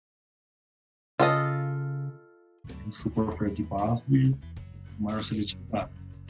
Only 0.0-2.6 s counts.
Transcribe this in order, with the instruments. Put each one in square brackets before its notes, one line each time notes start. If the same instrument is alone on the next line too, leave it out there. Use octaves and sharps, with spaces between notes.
[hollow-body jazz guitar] C#3 [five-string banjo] F4 A4 D#5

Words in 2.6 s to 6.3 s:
Um super oferta de pasto e maior seletividade.